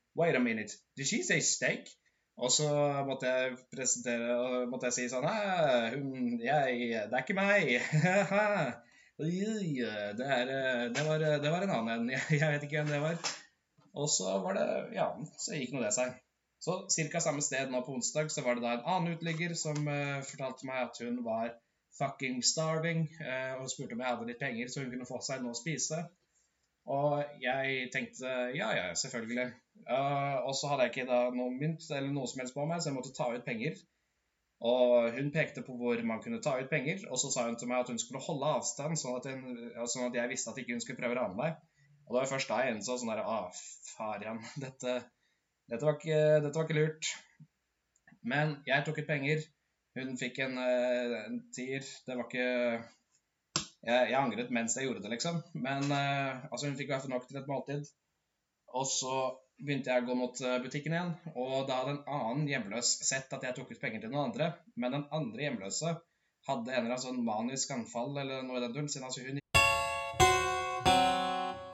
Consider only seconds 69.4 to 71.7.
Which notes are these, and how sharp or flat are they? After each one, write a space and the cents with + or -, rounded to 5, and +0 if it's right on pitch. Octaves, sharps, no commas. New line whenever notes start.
C#5 +0 F5 -35 A5 -10
F#4 +0 C5 -10
F#3 +0 C4 +0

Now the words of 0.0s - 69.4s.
Wait a minute, did she say steak? Og så måtte jeg presentere og måtte jeg si sånn hun, jeg, Det er ikke meg. det, er, det, var, det var en annen en. Jeg, jeg vet ikke hvem det var. Og så var det Ja, så gikk nå det seg. Så ca. samme sted nå på onsdag så var det da en annen uteligger som uh, fortalte meg at hun var fucking starving, uh, og spurte om jeg hadde litt penger så hun kunne få seg noe å spise. Og jeg tenkte ja, ja, selvfølgelig. Uh, og så hadde jeg ikke da noe mynt eller noe som helst på meg, så jeg måtte ta ut penger. Og hun pekte på hvor man kunne ta ut penger, og så sa hun til meg at hun skulle holde avstand, sånn at, hun, sånn at jeg visste at ikke hun skulle prøve å rane meg. Og det var først da jeg innså sånn der Ah, farian. Dette, dette, var ikke, dette var ikke lurt. Men jeg tok ut penger. Hun fikk en, eh, en tier. Det var ikke jeg, jeg, angret mens jeg gjorde det, liksom. Men uh, altså, hun fikk i hvert fall nok til et måltid. Og så begynte jeg å gå mot eh, butikken igjen, og da hadde en annen hjemløs sett at jeg tok ut penger til noen andre. Men den andre hjemløse hadde en eller annen sånn manisk anfall eller noe i den duren, siden altså, hun